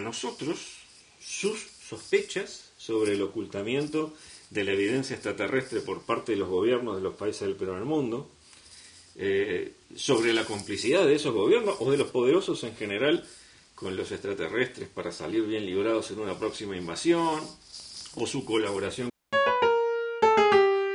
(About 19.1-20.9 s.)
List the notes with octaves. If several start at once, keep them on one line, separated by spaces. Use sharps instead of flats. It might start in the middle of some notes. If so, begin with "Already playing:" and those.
C#5
B4
A#4
A4
G#4
G4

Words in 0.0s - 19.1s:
nosotros sus sospechas sobre el ocultamiento de la evidencia extraterrestre por parte de los gobiernos de los países del primer mundo, eh, sobre la complicidad de esos gobiernos o de los poderosos en general con los extraterrestres para salir bien librados en una próxima invasión, o su colaboración